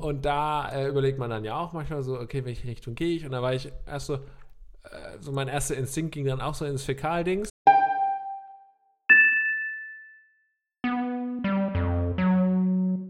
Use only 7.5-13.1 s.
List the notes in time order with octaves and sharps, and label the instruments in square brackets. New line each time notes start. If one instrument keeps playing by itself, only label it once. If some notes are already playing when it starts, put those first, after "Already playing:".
[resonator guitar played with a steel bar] G5
[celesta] A6 E7
[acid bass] B3
G3
F2
F#3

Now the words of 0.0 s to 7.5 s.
Und da äh, überlegt man dann ja auch manchmal so, okay, welche Richtung gehe ich? Und da war ich erst so, äh, so mein erster Instinkt ging dann auch so ins Fäkaldings.